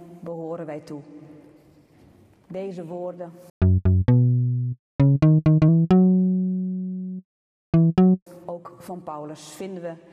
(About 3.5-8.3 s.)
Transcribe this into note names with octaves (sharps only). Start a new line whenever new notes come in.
F#2
F#2
B2
C#3
D#3
D#3
D#3
E3
F#3
E3
F#3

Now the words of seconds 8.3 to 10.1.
ook van Paulus, vinden we